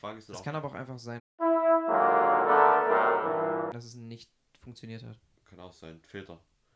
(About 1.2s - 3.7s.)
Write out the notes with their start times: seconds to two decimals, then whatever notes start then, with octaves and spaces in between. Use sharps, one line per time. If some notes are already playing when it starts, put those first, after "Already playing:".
1.41 E4
1.89 D#2 A#2 D3 F#3 G#3 A#3
2.46 D3 A3 B3 A4 A#4
2.87 B1 A2 C3 A#4
3.23 G2 A#2 E3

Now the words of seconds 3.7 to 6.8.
dass es nicht funktioniert hat. kann auch sein, Filter.